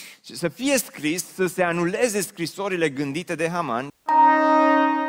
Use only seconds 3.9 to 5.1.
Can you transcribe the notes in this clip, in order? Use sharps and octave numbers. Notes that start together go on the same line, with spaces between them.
C#4 D#4 A#5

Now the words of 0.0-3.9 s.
să fie scris, să se anuleze scrisorile gândite de Haman.